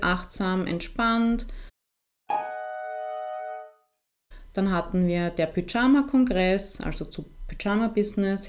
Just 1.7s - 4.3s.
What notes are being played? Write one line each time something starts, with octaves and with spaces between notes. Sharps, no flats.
A4 D#5 F#5 G#5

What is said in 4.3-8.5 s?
Dann hatten wir der Pyjama-Kongress, also zu Pyjama-Business,